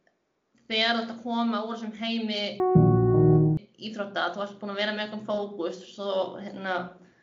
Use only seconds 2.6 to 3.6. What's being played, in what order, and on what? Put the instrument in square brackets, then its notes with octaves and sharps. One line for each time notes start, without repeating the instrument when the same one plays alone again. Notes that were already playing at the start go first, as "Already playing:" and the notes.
Already playing: [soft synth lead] F#4
[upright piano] A#1
D#3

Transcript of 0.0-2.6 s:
þegar þetta koma úr þessum heimi